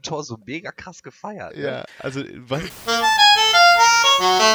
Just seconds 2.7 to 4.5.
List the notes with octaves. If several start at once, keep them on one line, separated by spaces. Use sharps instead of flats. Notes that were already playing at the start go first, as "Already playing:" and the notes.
A#3
A5
G#5
A4
F5
A#4
C#5
F#3
A3